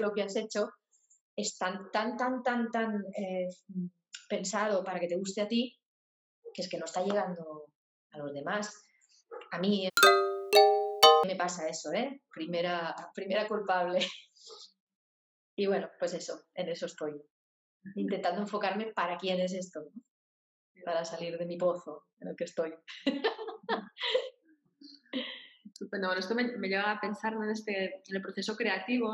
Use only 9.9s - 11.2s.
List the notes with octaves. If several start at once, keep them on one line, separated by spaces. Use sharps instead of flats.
F6
G4 D5 F5 D#6 G6
G#4 D#5 G5
A#4 D#5 G5 C6 D#6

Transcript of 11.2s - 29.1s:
me pasa eso, ¿eh? Primera, primera culpable. Y bueno, pues eso, en eso estoy. Intentando enfocarme para quién es esto. para salir de mi pozo en el que estoy. Bueno, esto me, lleva a pensar en, este, en el proceso creativo,